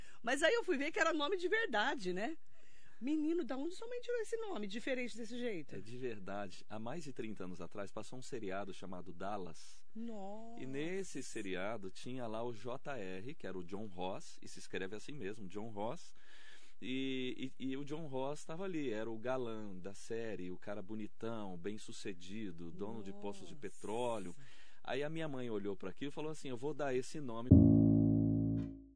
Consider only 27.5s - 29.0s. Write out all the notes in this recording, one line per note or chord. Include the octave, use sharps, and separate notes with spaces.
A1